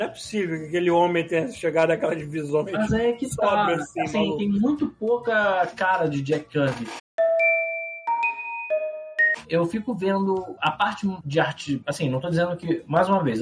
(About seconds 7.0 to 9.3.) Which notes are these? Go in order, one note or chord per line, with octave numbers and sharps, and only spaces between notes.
E5
D7
A#5
D#7
D#5
A#6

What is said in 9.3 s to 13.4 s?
Eu fico vendo a parte de arte, assim, não tô dizendo que, mais uma vez,